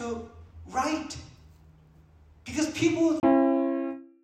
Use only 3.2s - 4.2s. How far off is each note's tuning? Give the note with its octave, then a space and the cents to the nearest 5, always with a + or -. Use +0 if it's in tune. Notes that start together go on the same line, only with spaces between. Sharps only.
C#4 -45 E4 +30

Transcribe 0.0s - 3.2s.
to write. Because people